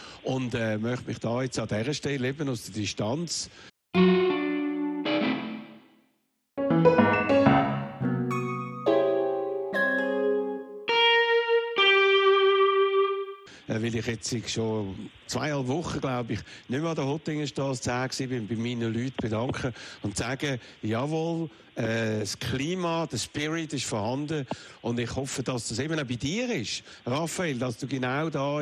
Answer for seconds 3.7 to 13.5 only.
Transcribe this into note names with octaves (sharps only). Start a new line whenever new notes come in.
F#3 F4 F#4
D4
D#4 G#4 D5
A3 C4 E4
C#4
E3
B4
G#2
E7
C#4
C#2
C3 F#3 A#3 B3
C#6 D#6
E4 G4 G#4 C5 C#5
G3 C4 C5 C#5 G#6
G#4
A#4
G4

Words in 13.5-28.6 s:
äh, weil ich jetzt schon zweieinhalb Wochen, glaube ich, nicht mehr an der Hottingenstraße zu bin, bei meinen Leuten bedanken und sagen, jawohl, äh, das Klima, der Spirit ist vorhanden und ich hoffe, dass das eben auch bei dir ist, Raphael, dass du genau da